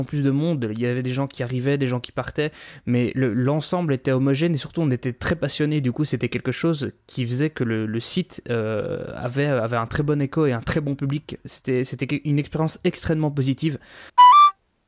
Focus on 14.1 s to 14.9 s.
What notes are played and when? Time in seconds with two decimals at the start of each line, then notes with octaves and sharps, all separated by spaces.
14.18 B5
14.32 D6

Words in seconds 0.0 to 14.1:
en plus de monde, il y avait des gens qui arrivaient, des gens qui partaient, mais l'ensemble était homogène et surtout on était très passionnés, du coup c'était quelque chose qui faisait que le, site euh, avait, un très bon écho et un très bon public, c'était une expérience extrêmement positive.